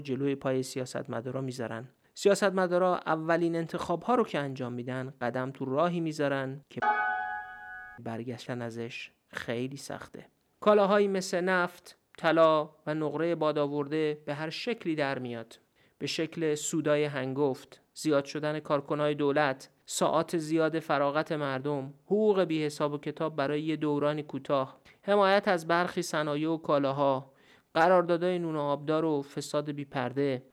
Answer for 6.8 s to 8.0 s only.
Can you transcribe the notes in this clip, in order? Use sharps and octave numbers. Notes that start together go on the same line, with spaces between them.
F#5 G#5 D#6